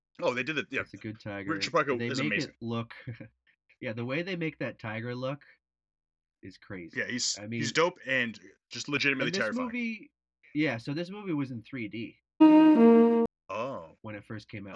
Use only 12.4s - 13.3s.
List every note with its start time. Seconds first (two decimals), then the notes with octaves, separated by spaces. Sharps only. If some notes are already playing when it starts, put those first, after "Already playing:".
Already playing: D#4
12.79 A#3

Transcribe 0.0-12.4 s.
oh, they did it. Yeah, It's a good tiger. Richard Parker they is make amazing. It look, yeah, the way they make that tiger look is crazy. yeah, he's I mean- he's dope and just legitimately And this terrifying. movie, yeah. So this movie was in 3D